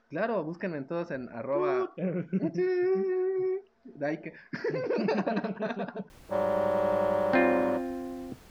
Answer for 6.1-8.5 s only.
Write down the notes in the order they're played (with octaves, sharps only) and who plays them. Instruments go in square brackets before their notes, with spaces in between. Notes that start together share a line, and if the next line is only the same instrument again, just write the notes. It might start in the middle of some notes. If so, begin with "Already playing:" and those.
[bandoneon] G#2 F#3 G3
[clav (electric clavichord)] C4 F4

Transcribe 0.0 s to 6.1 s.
Claro, búsquenme en todos en arroba. Daike.